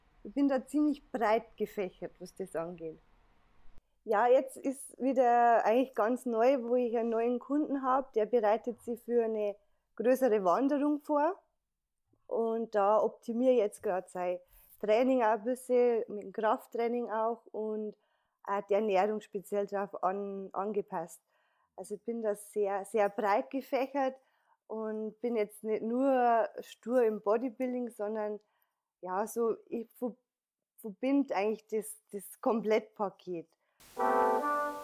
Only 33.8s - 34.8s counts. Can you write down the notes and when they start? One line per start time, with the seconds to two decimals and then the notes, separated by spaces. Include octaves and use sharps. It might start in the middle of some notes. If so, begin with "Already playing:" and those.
33.99 A3 B3 C4 G4 A4 B4
34.40 D4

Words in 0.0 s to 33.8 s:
ich bin da ziemlich breit gefächert, was das angeht. Ja, jetzt ist wieder eigentlich ganz neu, wo ich einen neuen Kunden habe, der bereitet sich für eine größere Wanderung vor. Und da optimiere ich jetzt gerade sein Training auch ein bisschen, mit dem Krafttraining auch und auch die Ernährung speziell darauf an, angepasst. Also ich bin da sehr, sehr breit gefächert und bin jetzt nicht nur stur im Bodybuilding, sondern ja, so, ich verbinde eigentlich das, das Komplettpaket.